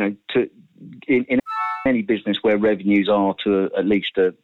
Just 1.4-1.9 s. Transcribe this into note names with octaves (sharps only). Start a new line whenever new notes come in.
F#5 A5 C#6 E6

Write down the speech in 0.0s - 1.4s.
know, to in, in